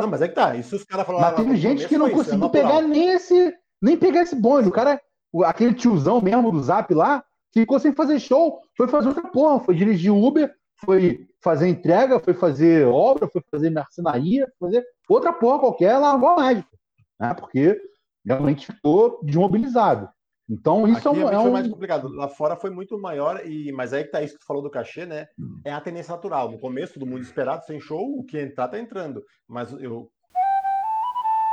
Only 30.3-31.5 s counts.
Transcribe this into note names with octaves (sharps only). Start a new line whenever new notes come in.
F#5
G5
G5
A5
B5
B5
A5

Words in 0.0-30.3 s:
Não, mas é que tá. Isso os caras falaram. Mas teve gente que não é conseguiu pegar nem esse, nem pegar esse bonde. O cara, aquele tiozão mesmo do Zap lá, ficou sem fazer show, foi fazer outra porra, foi dirigir Uber, foi fazer entrega, foi fazer obra, foi fazer marcenaria, foi fazer outra porra qualquer, largou a mágica, né? Porque realmente ficou desmobilizado. Então, isso Aqui é, um, é um... mais complicado. Lá fora foi muito maior, e mas aí que tá isso que tu falou do cachê, né? Hum. É a tendência natural. No começo, todo mundo esperado, sem show, o que entrar tá entrando. Mas eu,